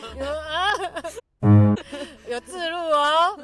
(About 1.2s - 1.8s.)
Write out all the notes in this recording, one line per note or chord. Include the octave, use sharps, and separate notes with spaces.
G#2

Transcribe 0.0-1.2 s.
有啊，